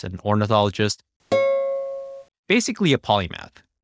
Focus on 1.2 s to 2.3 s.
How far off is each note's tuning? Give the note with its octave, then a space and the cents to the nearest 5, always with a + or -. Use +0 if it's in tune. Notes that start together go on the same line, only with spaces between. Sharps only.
C#5 -25 F5 -35